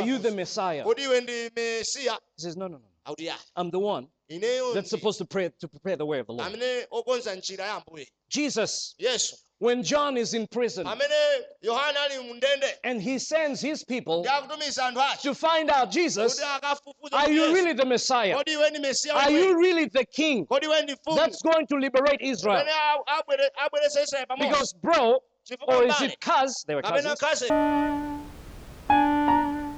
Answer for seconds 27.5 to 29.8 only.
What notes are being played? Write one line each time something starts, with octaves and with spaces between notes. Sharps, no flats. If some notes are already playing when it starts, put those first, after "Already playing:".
Already playing: D4 D#5
D4 G#5
A#5